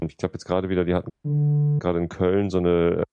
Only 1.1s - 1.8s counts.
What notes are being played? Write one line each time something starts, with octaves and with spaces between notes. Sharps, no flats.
D3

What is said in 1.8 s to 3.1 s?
gerade in Köln so eine